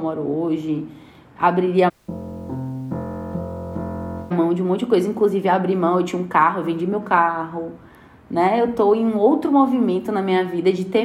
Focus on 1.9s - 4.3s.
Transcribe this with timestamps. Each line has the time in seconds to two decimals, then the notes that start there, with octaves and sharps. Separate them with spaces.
2.08 F1
2.49 C3
2.91 F1
3.34 F1
3.75 F1